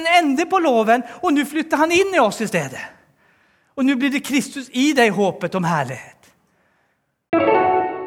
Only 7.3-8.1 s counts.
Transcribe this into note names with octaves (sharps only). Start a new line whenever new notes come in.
E4
C#5
A4
F#4